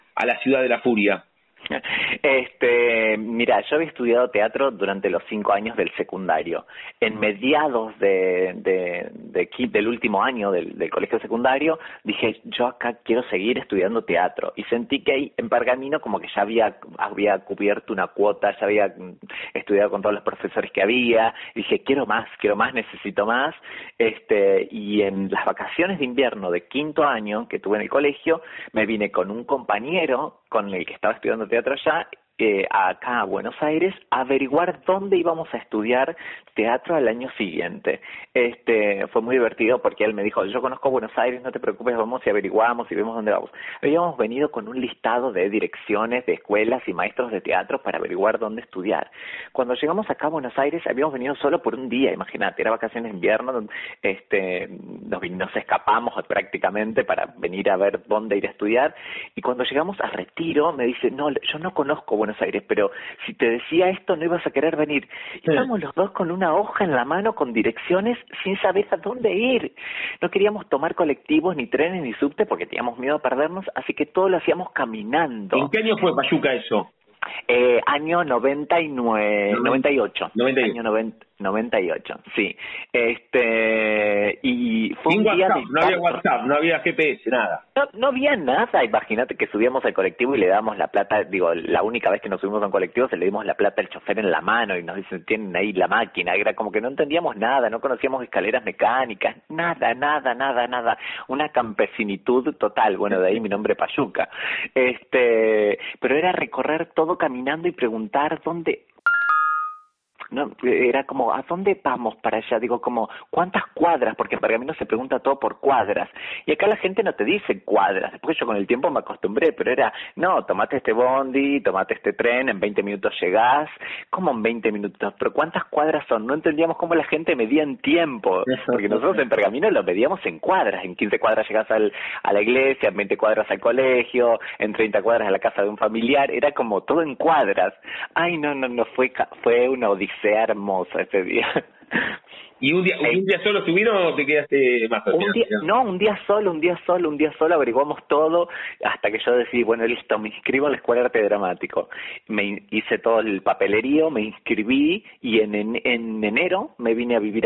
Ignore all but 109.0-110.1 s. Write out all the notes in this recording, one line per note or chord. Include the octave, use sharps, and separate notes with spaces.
F6
G#6
F6
D#6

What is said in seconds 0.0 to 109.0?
a la ciudad de la furia. Este, mira, yo había estudiado teatro durante los cinco años del secundario. En mediados de, de, de del último año del, colegio secundario, dije, yo acá quiero seguir estudiando teatro. Y sentí que ahí en Pergamino como que ya había, cubierto una cuota, ya había estudiado con todos los profesores que había. Y dije, quiero más, quiero más, necesito más. Este, y en las vacaciones de invierno de quinto año que tuve en el colegio, me vine con un compañero con el que estaba estudiando teatro allá eh, acá a Buenos Aires averiguar dónde íbamos a estudiar teatro al año siguiente. Este, fue muy divertido porque él me dijo, yo conozco Buenos Aires, no te preocupes, vamos y averiguamos y vemos dónde vamos. Habíamos venido con un listado de direcciones, de escuelas y maestros de teatro para averiguar dónde estudiar. Cuando llegamos acá a Buenos Aires habíamos venido solo por un día, imagínate, era vacaciones de invierno, este, nos, nos escapamos prácticamente para venir a ver dónde ir a estudiar y cuando llegamos a Retiro me dice, no, yo no conozco Buenos Aires, pero si te decía esto no ibas a querer venir. Estamos los dos con una hoja en la mano con direcciones sin saber a dónde ir. No queríamos tomar colectivos, ni trenes, ni subte porque teníamos miedo a perdernos, así que todo lo hacíamos caminando. ¿En qué año fue Payuca eso? Eh, año 99, 98. 98. Año 90. 98, sí. Este, y fue un día no había WhatsApp, no había GPS, nada. No, no había nada, imagínate que subíamos al colectivo y le damos la plata, digo, la única vez que nos subimos a un colectivo se le dimos la plata al chofer en la mano y nos dicen, tienen ahí la máquina, era como que no entendíamos nada, no conocíamos escaleras mecánicas, nada, nada, nada, nada, una campesinitud total, bueno, de ahí mi nombre Payuca. Este, pero era recorrer todo caminando y preguntar dónde,